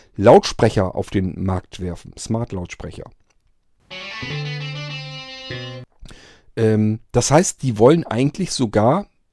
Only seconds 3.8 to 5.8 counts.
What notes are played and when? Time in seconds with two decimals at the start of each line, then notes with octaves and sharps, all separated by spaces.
3.91 F#3
4.00 G3
4.11 A3
4.21 C3 B3
4.30 D3 C4
4.45 B3
4.60 C4
4.75 D4
4.90 C4
5.50 B2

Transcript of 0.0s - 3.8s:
Lautsprecher auf den Markt werfen. Smart Lautsprecher.